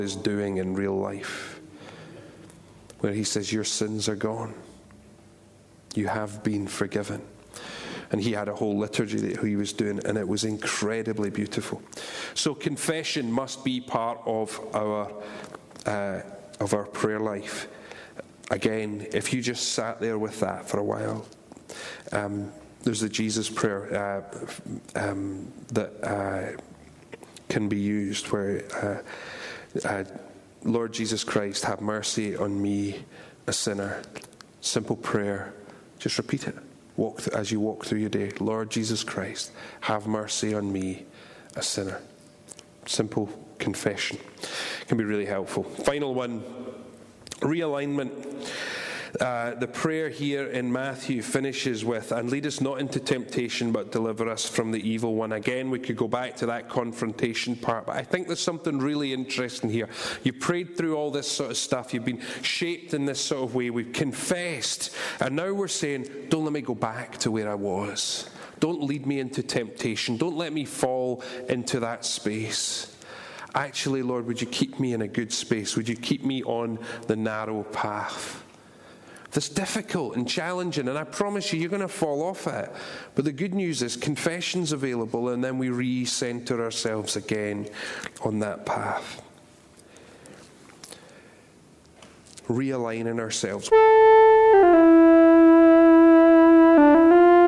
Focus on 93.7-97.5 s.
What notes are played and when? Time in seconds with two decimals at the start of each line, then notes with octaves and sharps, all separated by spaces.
93.71 A4
94.53 G4
94.63 F4
94.73 E4
96.78 D4
96.95 E4
97.11 F4